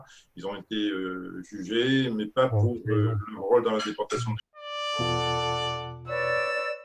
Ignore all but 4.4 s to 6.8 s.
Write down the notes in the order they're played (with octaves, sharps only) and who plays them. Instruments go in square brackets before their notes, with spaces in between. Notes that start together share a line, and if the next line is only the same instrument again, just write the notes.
[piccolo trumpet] D5
[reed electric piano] E2 B2 F4 [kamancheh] A4 F#5
[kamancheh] B4 C#5 [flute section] D5 [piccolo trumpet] E6